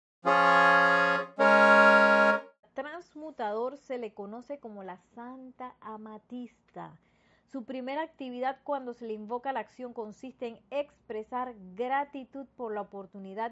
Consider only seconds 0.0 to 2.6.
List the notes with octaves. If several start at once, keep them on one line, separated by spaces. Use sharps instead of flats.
F3 C#4 F4 G#4 C#5
G#3 C#4 A#4 C#5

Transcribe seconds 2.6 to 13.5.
transmutador se le conoce como la Santa Amatista. Su primera actividad cuando se le invoca la acción consiste en expresar gratitud por la oportunidad